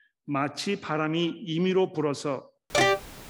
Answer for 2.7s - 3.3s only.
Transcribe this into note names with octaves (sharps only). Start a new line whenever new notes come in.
F4 G4 D5